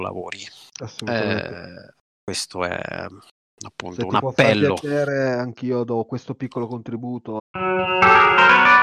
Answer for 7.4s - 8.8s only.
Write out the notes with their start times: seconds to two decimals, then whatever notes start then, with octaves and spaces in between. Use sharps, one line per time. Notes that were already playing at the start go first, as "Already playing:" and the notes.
7.55 F#3
7.79 F#3
8.02 F#3 G4 A4
8.15 G#4 A#4
8.26 F#3
8.38 A#4 C5
8.49 B3 B4 C#5
8.65 D5